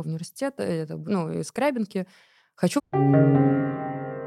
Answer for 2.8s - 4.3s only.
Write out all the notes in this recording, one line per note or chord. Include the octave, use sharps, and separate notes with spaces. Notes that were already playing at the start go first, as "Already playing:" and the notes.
C#3 G4
D#3
C4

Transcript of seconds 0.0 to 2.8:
университета, это, ну, из Крябинки. Хочу